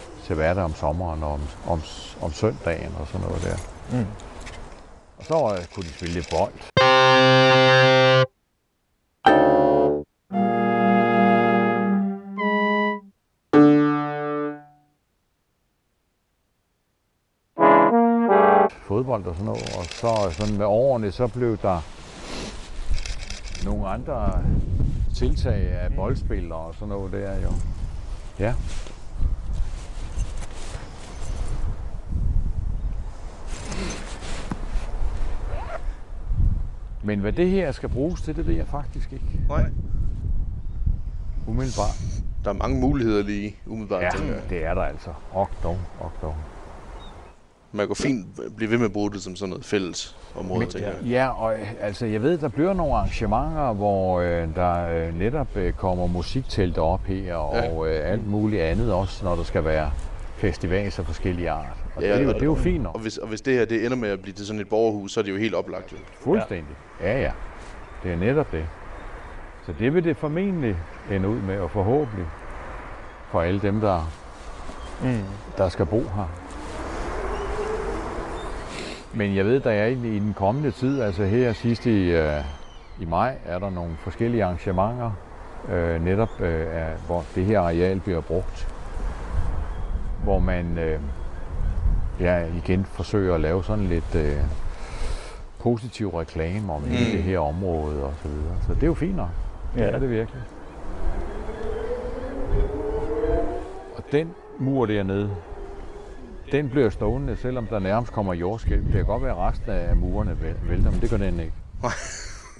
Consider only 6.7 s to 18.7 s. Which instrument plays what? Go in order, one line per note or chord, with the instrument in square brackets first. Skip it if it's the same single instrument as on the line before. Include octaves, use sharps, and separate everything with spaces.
[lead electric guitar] G4 C5
[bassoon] D2 [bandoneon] C#3 [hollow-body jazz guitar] D#4 A4 G5
[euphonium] A#2 [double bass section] G3 [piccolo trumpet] G#4 [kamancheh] F5
[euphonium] G#3 [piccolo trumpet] B5
[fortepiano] D3
[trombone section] C#3 E3 G#3 D4 E4
A#3
G2 G3 A3 G4 G#4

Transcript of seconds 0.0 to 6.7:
til hverdag om sommeren og om, om, om søndagen og sådan noget der. Mm. Og så øh, kunne de spille lidt bold,